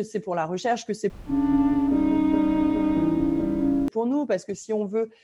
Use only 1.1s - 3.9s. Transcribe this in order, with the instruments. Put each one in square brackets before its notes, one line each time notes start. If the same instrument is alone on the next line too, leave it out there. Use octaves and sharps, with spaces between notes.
[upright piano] C#3 [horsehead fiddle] D4
[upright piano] C#3
C#3
[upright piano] G3 [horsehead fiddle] D#4
[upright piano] G3
G3
C#3
G3
E3
C#3
G3
C#3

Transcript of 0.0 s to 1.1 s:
c'est pour la recherche, que c'est